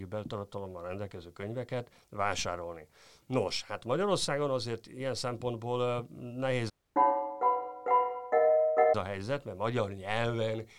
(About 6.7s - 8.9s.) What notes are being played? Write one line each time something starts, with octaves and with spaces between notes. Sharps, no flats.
D#4 G#4 C#5 F#5 B5
B4 F#5 B5
B4 F#5 B5
A#4 D#5 F#5
A#4 D#5 F#5